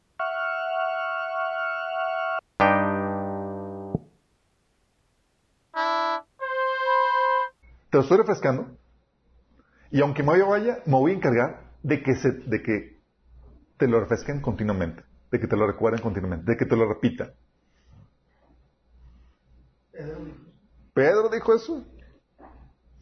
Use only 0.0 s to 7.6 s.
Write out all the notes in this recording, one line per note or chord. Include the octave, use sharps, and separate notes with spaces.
E5 F#5 C#6 F6
G2 D4 D#4 G4 D#5 G5
D4 E4
C5
B5